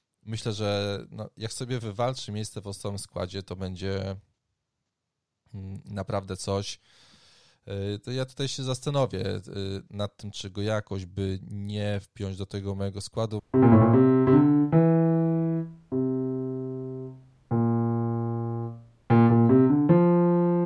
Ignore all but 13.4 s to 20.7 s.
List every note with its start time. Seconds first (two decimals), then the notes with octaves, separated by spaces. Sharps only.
13.54 C3
13.62 A#2
13.72 A2
13.81 A#2
13.93 C3
14.27 C3
14.33 D3
14.72 E3
15.92 C3
17.51 A#2
19.10 A#2
19.30 A#2
19.49 C3
19.70 D3
19.89 F3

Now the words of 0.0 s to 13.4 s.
Myślę, że no, jak sobie wywalczy miejsce w ostatnim składzie, to będzie mm, naprawdę coś. E, to ja tutaj się zastanowię e, nad tym, czy go jakoś by nie wpiąć do tego mojego składu.